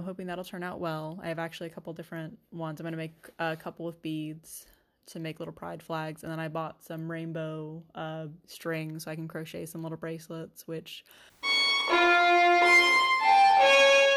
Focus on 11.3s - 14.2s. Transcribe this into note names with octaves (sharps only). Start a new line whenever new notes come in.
C#6
F4
C6
G5 A5
C#5 G#5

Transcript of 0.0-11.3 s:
hoping that'll turn out well. I have actually a couple different ones. I'm gonna make a couple of beads to make little pride flags, and then I bought some rainbow uh, string so I can crochet some little bracelets, which